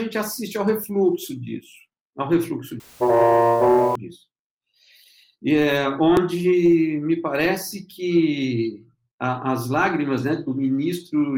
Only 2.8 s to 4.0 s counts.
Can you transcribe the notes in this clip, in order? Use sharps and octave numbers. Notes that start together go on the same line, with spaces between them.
B2
A#2
B2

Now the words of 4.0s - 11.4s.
disso. É, onde me parece que a, as lágrimas né, do ministro